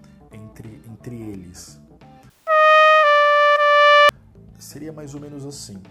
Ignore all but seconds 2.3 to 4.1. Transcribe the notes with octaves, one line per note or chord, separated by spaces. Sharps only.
D#5
D5
D5